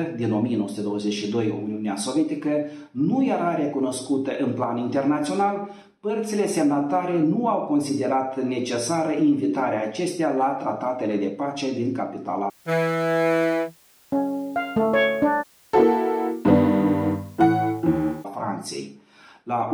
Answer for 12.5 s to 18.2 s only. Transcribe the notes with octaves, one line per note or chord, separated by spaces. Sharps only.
E3
C#4
F5
A3
C#5
D4
A#3 E4 F#4 A4
G2 D#3 B3 D4
A2 E3 F#5
D#2 E3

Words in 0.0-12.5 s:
din 1922, Uniunea Sovietică, nu era recunoscută în plan internațional, părțile semnatare nu au considerat necesară invitarea acestea la tratatele de pace din capitala